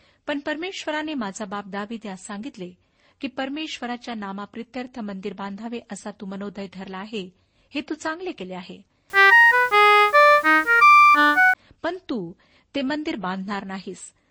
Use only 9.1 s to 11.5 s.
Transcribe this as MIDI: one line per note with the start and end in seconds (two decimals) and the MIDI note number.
9.15 9.29 67
9.31 9.50 82
9.53 9.65 71
9.72 10.06 68
10.14 10.37 74
10.45 10.59 63
10.68 10.79 70
10.81 11.15 86
11.16 11.32 62
11.37 11.51 78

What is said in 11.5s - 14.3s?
पण तू ते मंदिर बांधणार नाहीस